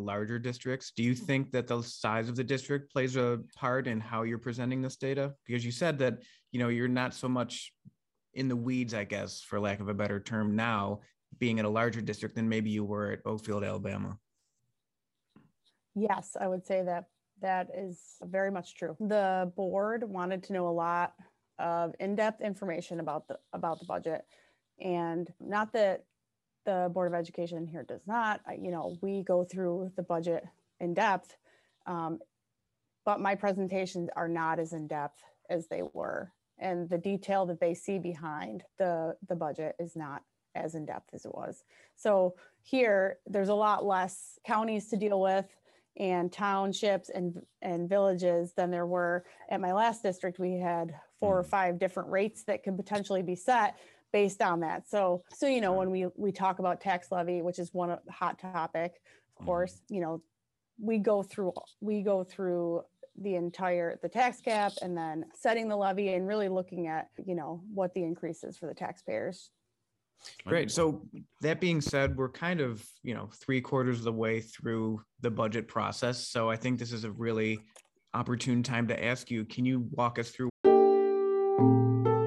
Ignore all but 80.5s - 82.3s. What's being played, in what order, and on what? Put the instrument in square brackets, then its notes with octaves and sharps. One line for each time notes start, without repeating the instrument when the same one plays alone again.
[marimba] A#3 D4 A4 D#5 [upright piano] G4
[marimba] A#2 A3 C4
[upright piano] A4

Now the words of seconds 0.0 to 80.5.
larger districts. Do you think that the size of the district plays a part in how you're presenting this data? Because you said that, you know, you're not so much in the weeds, I guess, for lack of a better term now, being in a larger district than maybe you were at Oakfield, Alabama. Yes, I would say that that is very much true. The board wanted to know a lot of in-depth information about the about the budget and not that the Board of Education here does not, you know, we go through the budget in depth, um, but my presentations are not as in depth as they were. And the detail that they see behind the, the budget is not as in depth as it was. So here, there's a lot less counties to deal with and townships and and villages than there were at my last district we had four or hmm. five different rates that could potentially be set based on that. So, so you know, when we we talk about tax levy, which is one hot topic, of mm-hmm. course, you know, we go through we go through the entire the tax cap and then setting the levy and really looking at you know what the increase is for the taxpayers Great. So that being said, we're kind of, you know, three quarters of the way through the budget process. So I think this is a really opportune time to ask you, can you walk us through